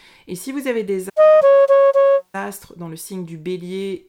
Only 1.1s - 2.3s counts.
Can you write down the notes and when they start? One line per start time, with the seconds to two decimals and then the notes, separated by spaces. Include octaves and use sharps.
1.17 D#5
1.42 C#5
1.69 C#5
1.94 C#5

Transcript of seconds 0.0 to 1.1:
Et si vous avez des